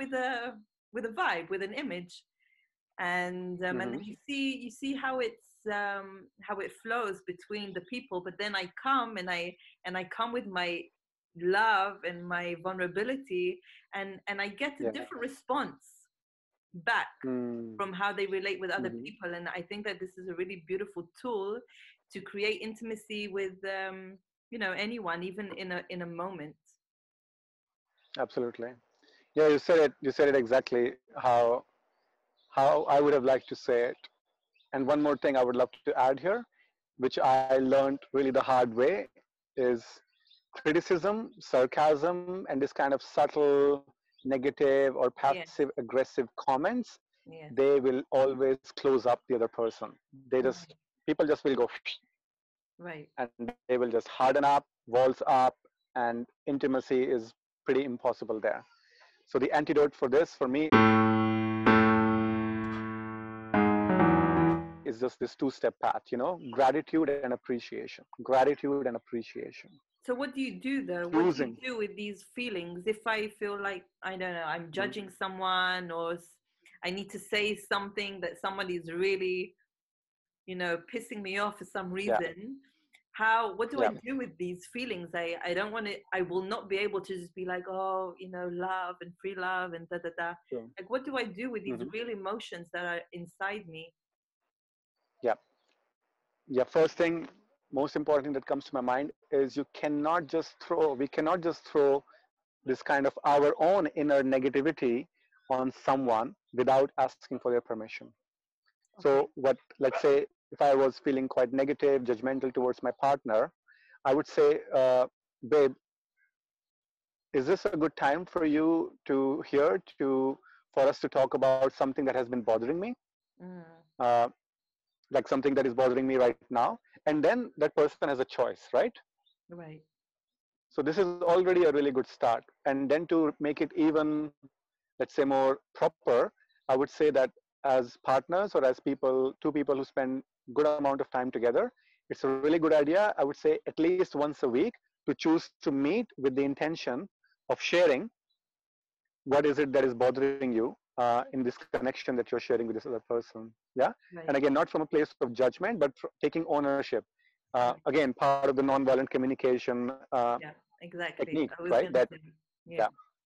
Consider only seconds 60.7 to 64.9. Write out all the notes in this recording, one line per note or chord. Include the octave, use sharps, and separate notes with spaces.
A2 A3
A2 A3
G#2 G#3
F#3
E2 E3
E3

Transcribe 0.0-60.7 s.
with a with a vibe with an image and um, and then Mhm. you see you see how it's um, how it flows between the people but then i come and i and i come with my love and my vulnerability and and i get a Yeah. different response back Mm. from how they relate with other Mhm. people and i think that this is a really beautiful tool to create intimacy with um, you know anyone even in a in a moment Absolutely. Yeah, you said it. You said it exactly how how I would have liked to say it. And one more thing I would love to add here, which I learned really the hard way, is criticism, sarcasm, and this kind of subtle negative or passive aggressive comments. yeah They will always close up the other person. They just people just will go right and they will just harden up, walls up, and intimacy is pretty impossible there. So the antidote for this, for me,